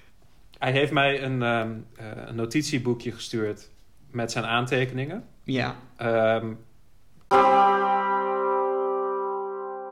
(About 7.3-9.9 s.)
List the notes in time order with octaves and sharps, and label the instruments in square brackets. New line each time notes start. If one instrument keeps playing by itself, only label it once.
[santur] G3 C4 G4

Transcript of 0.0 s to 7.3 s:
Hij heeft mij een, ehm, eh, een notitieboekje gestuurd met zijn aantekeningen. Ja. Ehm,